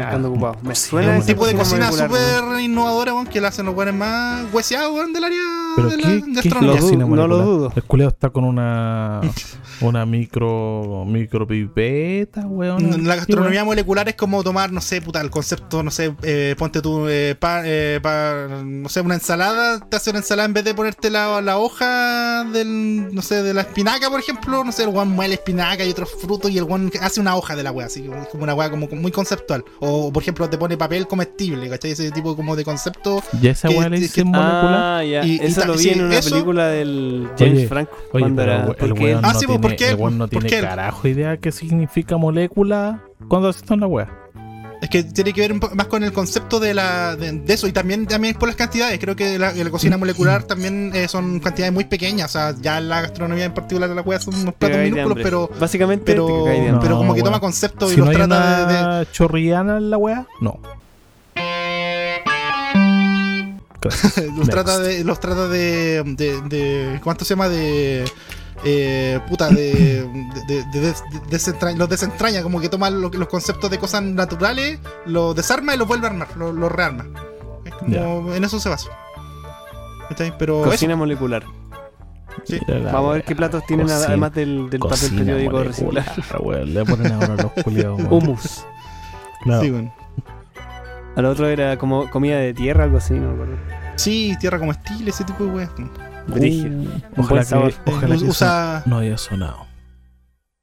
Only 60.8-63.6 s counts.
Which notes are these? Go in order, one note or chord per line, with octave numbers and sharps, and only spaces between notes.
F4 C5
D4 A4 D6 G#6
C#4 G#5
G3 G4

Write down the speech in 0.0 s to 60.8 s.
buscando ocupado. Me suena un tipo de cocina weón. súper innovadora, weón, que la hacen los buenos más hueseados, weón, del área Pero de qué, la qué. Lo dudo, no lo dudo. El culeo está con una una micro micropipeta, weón. La gastronomía molecular es como tomar, no sé, puta, el concepto, no sé, eh, ponte tú, eh, pa- eh, pa- no sé, una ensalada, te hace una ensalada en vez de ponerte la, la hoja del, no sé, de la espinaca, por ejemplo, no sé, el guan muele espinaca y otros frutos y el guan hace una hoja de la wea, así como- es como una wea como muy conceptual. O, por ejemplo, te pone papel comestible, ¿cachai? Ese tipo como de concepto. Ya esa weá le dicen molecular. Ah, ya. Y- y eso lo vi sí, en una eso- película del James Oye, Franco. Oye, pero el, Ah, sí, pues, ¿por tiene, qué? el weón no ¿Por tiene qué? carajo idea qué significa molécula cuando hace esto en la weá. Es que tiene que ver más con el concepto de la de, de eso y también también es por las cantidades. Creo que la, la cocina molecular también eh, son cantidades muy pequeñas. O sea, ya la gastronomía en particular de la wea son unos platos de minúsculos, pero Básicamente pero, de No, como que toma conceptos y Si no los hay trata de, una chorrillana en la weá, no.